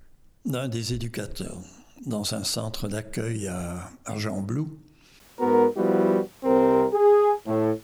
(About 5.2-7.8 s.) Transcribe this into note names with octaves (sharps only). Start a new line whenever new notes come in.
G#2 B3 F#4 A#4
F3 G3 B3 E4 F#4
C2 C3 C4 A#4
G#4
A2